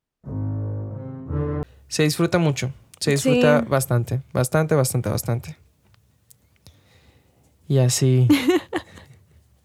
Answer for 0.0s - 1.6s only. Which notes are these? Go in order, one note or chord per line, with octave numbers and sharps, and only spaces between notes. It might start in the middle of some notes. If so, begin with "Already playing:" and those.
G#1
C3
E2 D3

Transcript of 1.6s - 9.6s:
se disfruta mucho. Se disfruta bastante, bastante, bastante, bastante. Y así.